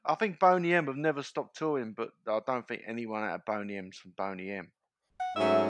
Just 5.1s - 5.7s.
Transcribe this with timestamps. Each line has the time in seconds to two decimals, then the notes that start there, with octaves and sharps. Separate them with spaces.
5.20 F#5
5.36 G#2 F#3 A3 C#4 E5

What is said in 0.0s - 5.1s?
I think Boney M have never stopped touring, but I don't think anyone out of Boney M's from Boney M.